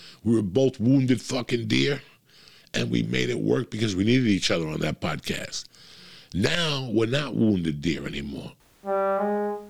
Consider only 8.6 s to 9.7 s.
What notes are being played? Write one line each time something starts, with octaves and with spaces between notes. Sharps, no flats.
G3
G#3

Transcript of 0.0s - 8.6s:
We were both wounded fucking deer, and we made it work because we needed each other on that podcast. Now we're not wounded deer anymore.